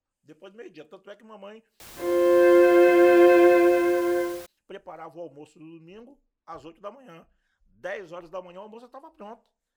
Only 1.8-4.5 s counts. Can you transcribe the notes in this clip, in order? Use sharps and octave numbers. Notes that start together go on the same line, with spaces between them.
F4 C5